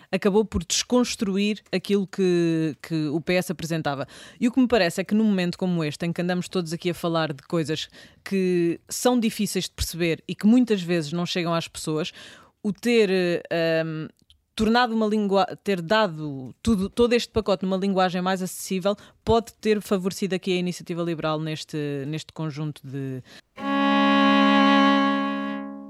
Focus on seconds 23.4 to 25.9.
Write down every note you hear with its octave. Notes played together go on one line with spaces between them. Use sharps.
G#3 C#4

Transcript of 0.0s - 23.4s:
acabou por desconstruir aquilo que, que o PS apresentava. E o que me parece é que num momento como este, em que andamos todos aqui a falar de coisas que são difíceis de perceber e que muitas vezes não chegam às pessoas, o ter um, tornado uma língua, ter dado tudo, todo este pacote numa linguagem mais acessível, pode ter favorecido aqui a iniciativa liberal neste, neste conjunto de,